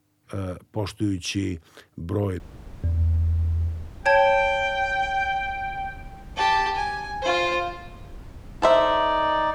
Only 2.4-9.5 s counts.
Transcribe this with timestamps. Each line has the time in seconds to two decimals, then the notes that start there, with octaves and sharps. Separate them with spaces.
2.84 E2
4.06 C#5 G5 A5 G#6
6.37 G4 A5
6.75 G#5
7.22 F4 C5
8.62 D#4 A4 C5 D5 E5